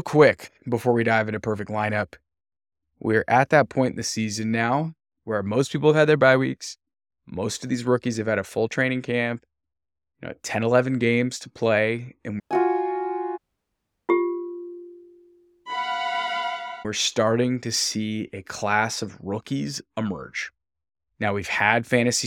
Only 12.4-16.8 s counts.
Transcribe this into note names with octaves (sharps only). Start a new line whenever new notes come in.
F4 F#4 G#5
F4 G4
F5 F#5 B5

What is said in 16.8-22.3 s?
we're starting to see a class of rookies emerge. Now, we've had fantasy